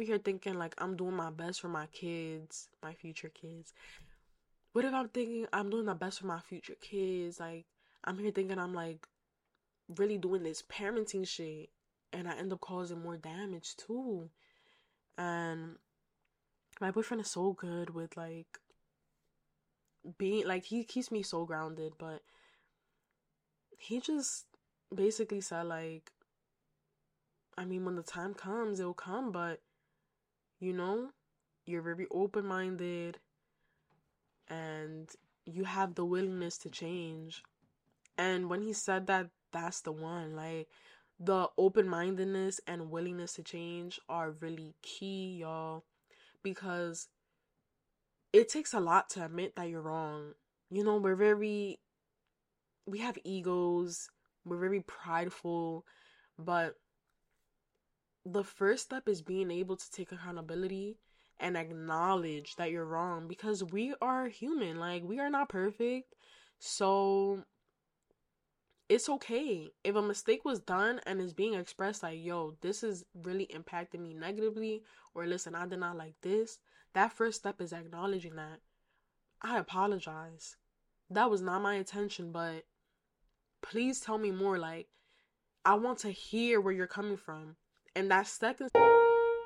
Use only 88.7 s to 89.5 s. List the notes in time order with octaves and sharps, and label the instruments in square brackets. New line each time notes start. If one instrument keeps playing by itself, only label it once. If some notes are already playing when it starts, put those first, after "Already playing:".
[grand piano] A#4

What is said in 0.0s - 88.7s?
here thinking, like, I'm doing my best for my kids, my future kids? What if I'm thinking I'm doing the best for my future kids? Like, I'm here thinking I'm, like, really doing this parenting shit, and I end up causing more damage too. And my boyfriend is so good with, like, being, like, he keeps me so grounded, but he just basically said like I mean when the time comes it'll come but you know you're very open-minded and you have the willingness to change. And when he said that that's the one like the open-mindedness and willingness to change are really key y'all because it takes a lot to admit that you're wrong. You know we're very we have egos, we're very prideful, but the first step is being able to take accountability and acknowledge that you're wrong because we are human. Like, we are not perfect. So, it's okay. If a mistake was done and is being expressed, like, yo, this is really impacting me negatively, or listen, I did not like this, that first step is acknowledging that. I apologize. That was not my intention, but please tell me more. Like, I want to hear where you're coming from. And that second